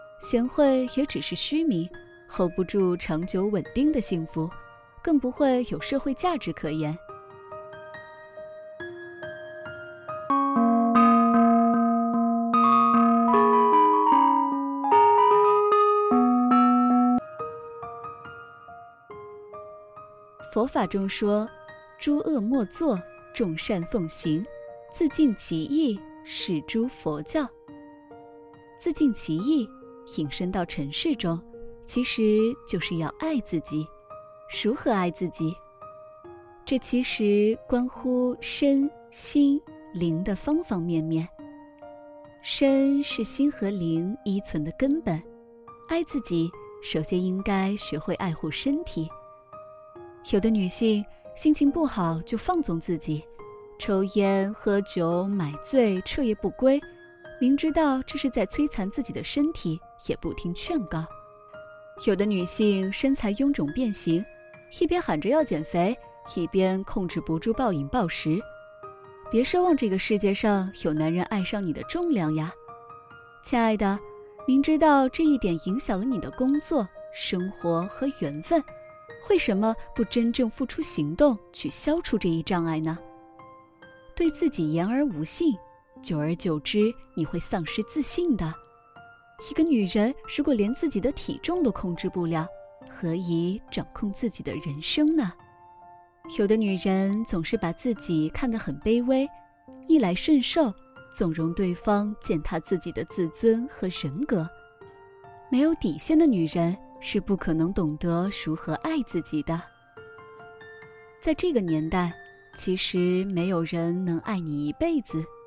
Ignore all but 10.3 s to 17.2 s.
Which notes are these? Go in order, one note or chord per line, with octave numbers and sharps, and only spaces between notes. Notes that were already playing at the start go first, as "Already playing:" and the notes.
Already playing: C#4 C#6
A#3
A#3 D#6
A#3
A#3
A#3
A#3 D#6
C#6
D#6
A#3
B5
G#4 C#6
B5
D#4 B5
B5
C#6
A#5
C#4 B5
C#4
G#5
G#4 A#5
B5
G#4
D#6
G#4 D#6
B3
B3 E6
B3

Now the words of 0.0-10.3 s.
贤惠也只是虚名，hold 不住长久稳定的幸福，更不会有社会价值可言。